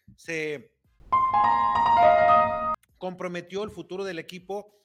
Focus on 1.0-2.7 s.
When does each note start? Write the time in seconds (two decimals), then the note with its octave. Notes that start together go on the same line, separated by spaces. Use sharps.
1.12 C6
1.34 G#5
1.44 A#5
1.75 A#5
1.86 A#5
1.97 F5
2.03 D#5
2.07 F5
2.18 F5
2.28 D#6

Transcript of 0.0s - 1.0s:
se